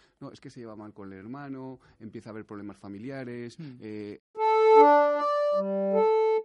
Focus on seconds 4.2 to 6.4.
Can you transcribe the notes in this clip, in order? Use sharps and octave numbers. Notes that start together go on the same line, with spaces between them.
A4
D4
D5
G3
A4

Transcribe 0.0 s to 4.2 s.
No, es que se lleva mal con el hermano, empieza a haber problemas familiares, eh,